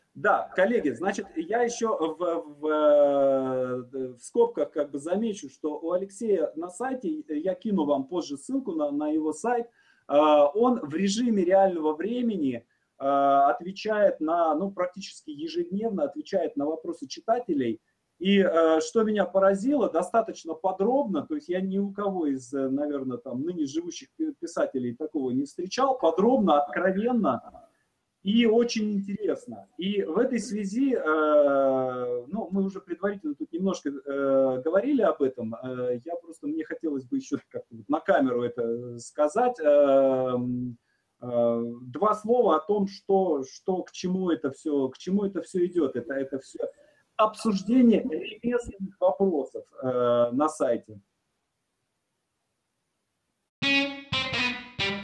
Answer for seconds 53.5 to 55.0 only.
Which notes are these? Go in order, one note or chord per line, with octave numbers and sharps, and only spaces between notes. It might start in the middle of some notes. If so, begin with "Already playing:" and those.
C#4
C4
A#3
B3
G3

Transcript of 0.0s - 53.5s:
Да, коллеги, значит, я еще в, в, э, в скобках как бы замечу, что у Алексея на сайте, я кину вам позже ссылку на, на его сайт– он в режиме реального времени отвечает на, ну, практически ежедневно отвечает на вопросы читателей. И а, что меня поразило, достаточно подробно, то есть я ни у кого из, наверное, там ныне живущих писателей такого не встречал, подробно, откровенно и очень интересно. И в этой связи, э, ну, мы уже предварительно тут немножко э, говорили об этом, э, я просто, мне хотелось бы еще как-то на камеру это сказать, два слова о том, что, что к чему это все, к чему это все идет. Это, это все обсуждение ремесленных вопросов на сайте.